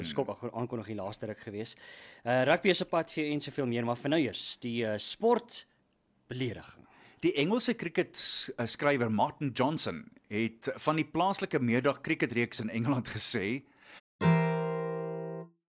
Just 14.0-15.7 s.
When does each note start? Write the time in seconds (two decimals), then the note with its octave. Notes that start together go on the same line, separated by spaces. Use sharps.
14.21 E3 G4 A#4 C5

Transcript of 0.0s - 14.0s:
'n skok aankondiging laaste ruk gewees. Uh, rugby is op pad vir en soveel meer, maar vir nou eers die uh, sport belediging. Die Engelse cricket skrywer Martin Johnson het van die plaaslike meerdag cricketreeks in Engeland gesê